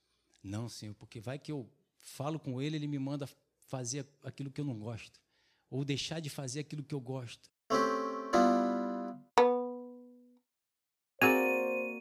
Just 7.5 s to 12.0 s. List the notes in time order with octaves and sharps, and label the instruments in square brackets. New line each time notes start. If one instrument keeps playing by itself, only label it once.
[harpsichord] A3 C4 C#4 G4
G3 B3 D4 E4 F4
[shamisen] B3
[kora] A#3 F#4 D5 [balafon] C4 G#4 [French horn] C5 [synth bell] D#7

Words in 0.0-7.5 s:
Não, Senhor, porque vai que eu falo com Ele, Ele me manda fazer aquilo que eu não gosto. Ou deixar de fazer aquilo que eu gosto.